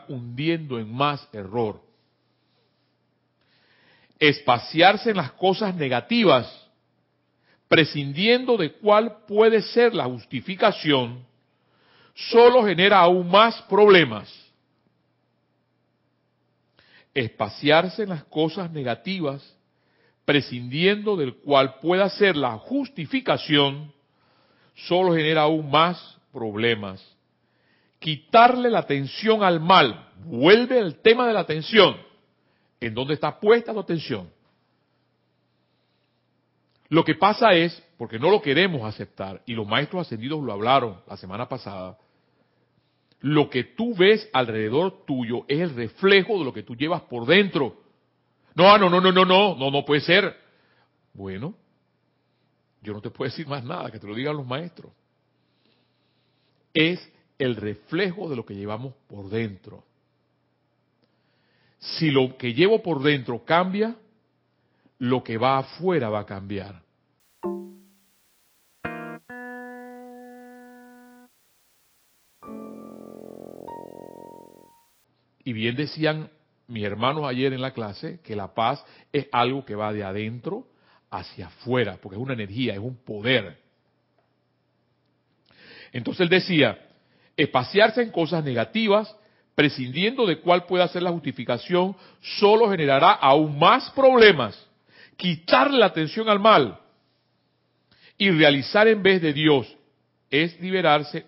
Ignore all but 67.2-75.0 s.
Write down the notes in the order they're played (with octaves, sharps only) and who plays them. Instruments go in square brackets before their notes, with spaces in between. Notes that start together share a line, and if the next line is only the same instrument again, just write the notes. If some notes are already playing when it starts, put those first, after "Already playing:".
[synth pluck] G3 F4 A5
[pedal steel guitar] E3 A#3 D#4 F4
B3
[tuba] F1 [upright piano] A3 C#4 D6
[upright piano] A#5